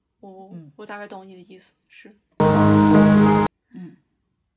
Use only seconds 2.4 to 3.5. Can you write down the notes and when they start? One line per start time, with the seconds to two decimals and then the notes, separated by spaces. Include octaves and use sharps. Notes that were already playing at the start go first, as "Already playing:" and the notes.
Already playing: G#2 D#3 G#3
2.55 G#2
2.91 D#3 G#3
3.26 G#4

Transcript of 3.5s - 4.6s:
嗯。